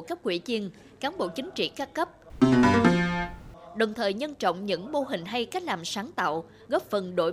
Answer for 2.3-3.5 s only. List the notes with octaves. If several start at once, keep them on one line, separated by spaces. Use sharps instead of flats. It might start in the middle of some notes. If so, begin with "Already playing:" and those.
C3
B2
G2
A#3
F3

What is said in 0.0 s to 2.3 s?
cấp quỹ viên, cán bộ chính trị các cấp,